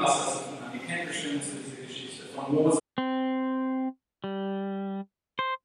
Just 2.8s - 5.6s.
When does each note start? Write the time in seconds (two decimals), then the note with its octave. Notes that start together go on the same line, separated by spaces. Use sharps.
2.98 C4
4.24 G3
5.39 C5